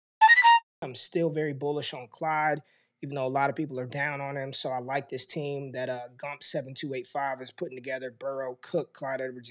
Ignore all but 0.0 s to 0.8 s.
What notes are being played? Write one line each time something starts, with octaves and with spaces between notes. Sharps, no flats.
A5
A#6
B6
A#5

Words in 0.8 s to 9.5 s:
I'm still very bullish on Clyde, even though a lot of people are down on him. So I like this team that uh, Gump7285 is putting together Burrow, Cook, Clyde Edwards